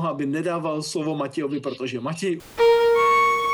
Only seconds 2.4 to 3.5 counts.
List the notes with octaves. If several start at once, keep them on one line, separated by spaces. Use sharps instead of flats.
A#4
C#6